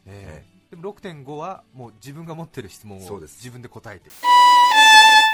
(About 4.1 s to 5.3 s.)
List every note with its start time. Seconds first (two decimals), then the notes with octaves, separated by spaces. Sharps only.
4.26 B5
4.74 A5